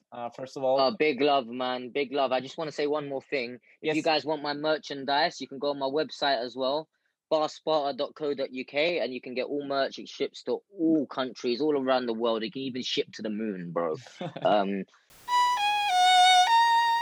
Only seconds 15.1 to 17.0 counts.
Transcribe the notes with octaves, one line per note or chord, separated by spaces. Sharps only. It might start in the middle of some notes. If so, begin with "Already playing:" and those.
B5
G#5
F#5
A#5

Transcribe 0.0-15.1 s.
Uh first of all uh, big love man. Big love. I just want to say one more thing. If Yes. you guys want my merchandise you can go on my website as well barsparta.co.uk and you can get all merch. It ships to all countries all around the world. It can even ship to the moon bro. Um